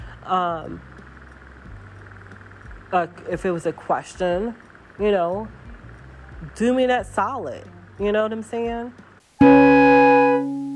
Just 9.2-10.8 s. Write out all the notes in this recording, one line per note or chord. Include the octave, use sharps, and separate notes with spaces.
C#4 B4 G#5